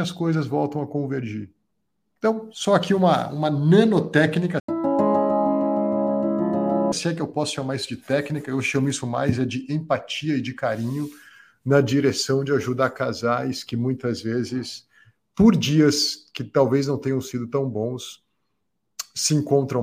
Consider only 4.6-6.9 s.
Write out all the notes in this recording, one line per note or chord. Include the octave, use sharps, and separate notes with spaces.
E4
C#4
G#3
G#3
G#3
C#4
E4
G#3
C#3
E4
E4
F3
C#3
E4